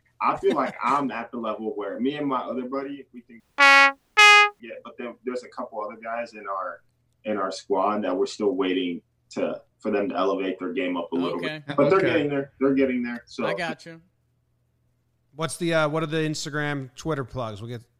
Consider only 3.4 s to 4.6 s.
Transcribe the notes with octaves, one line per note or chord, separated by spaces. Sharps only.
C#4
G#4